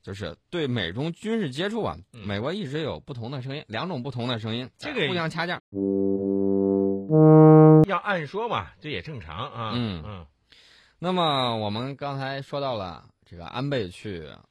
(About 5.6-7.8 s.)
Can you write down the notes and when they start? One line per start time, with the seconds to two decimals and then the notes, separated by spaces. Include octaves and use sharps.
5.74 G2
6.19 G2
7.11 D#3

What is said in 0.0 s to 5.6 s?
就是对美中军事接触啊，嗯美国一直有不同的声音，两种不同的声音，这个互相掐架。